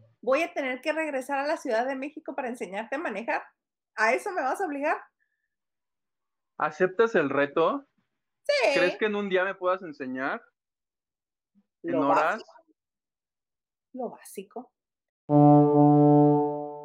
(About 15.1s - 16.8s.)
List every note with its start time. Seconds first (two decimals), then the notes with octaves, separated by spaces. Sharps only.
15.30 D3
15.73 D3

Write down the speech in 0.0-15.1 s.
Voy a tener que regresar a la Ciudad de México para enseñarte a manejar. ¿A eso me vas a obligar? ¿Aceptas el reto? Sí. ¿Crees que en un día me puedas enseñar? ¿En horas? lo básico.